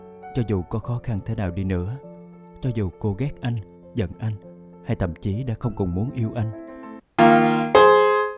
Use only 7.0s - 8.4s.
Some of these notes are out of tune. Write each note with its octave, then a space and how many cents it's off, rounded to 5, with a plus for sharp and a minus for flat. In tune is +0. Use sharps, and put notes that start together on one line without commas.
D#3 +0 A#3 +0 F4 -20
G#4 +10 C5 +0